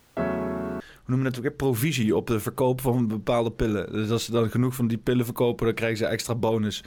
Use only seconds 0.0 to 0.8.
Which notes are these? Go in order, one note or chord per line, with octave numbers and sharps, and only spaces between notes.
E2 C#3 F#3 A3 C#4 E5